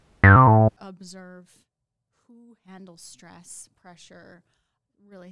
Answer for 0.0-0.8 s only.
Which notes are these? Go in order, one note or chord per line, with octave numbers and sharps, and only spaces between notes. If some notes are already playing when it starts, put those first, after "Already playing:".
G2
C3
A2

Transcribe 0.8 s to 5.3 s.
observe who handles stress pressure really